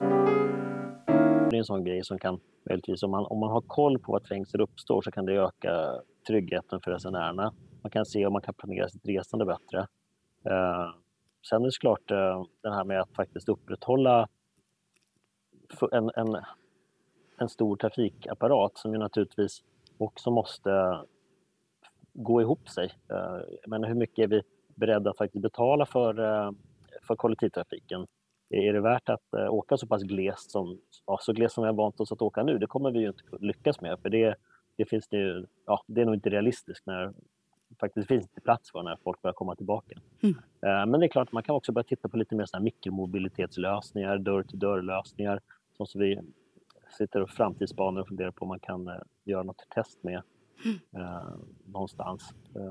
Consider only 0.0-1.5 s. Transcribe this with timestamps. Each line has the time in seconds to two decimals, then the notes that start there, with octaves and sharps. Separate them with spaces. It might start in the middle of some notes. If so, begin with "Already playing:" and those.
Already playing: C#3 G3 B3
0.10 G4
0.26 G#4
1.07 D#3 A#3 C#4 E4